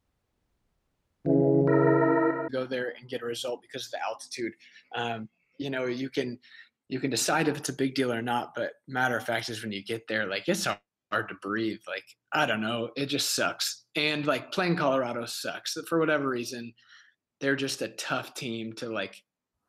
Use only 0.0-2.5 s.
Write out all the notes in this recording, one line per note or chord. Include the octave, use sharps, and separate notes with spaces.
C#3 E3
E4 A#4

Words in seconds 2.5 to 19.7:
go there and get a result because of the altitude. Um, you know, you can you can decide if it's a big deal or not, but matter of fact is when you get there, like it's hard to breathe. Like, I don't know. It just sucks. And like playing Colorado sucks. For whatever reason, they're just a tough team to like,